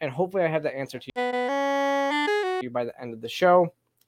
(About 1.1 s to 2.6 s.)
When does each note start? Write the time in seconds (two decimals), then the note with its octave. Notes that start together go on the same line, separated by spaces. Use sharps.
1.17 B3
1.33 B3
1.49 C#4
2.11 D4
2.27 G#4
2.43 F#4